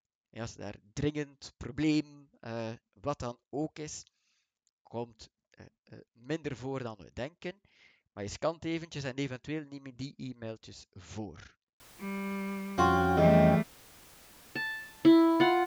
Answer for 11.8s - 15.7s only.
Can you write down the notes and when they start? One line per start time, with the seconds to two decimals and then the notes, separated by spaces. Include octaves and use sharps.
12.00 G3
12.78 F2 C#4 F4 F#4 G5
13.17 E2 G3 A3 D#5
14.55 A5
15.05 E4
15.40 F4 F#5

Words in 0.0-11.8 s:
En als daar dringend probleem, uh, wat dan ook is, komt uh, uh, minder voor dan we denken. Maar je scant eventjes en eventueel neem je die e-mailtjes voor.